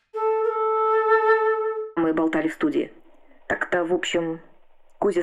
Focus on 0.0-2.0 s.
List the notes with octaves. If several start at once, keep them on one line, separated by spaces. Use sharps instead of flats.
A4
A#4
A4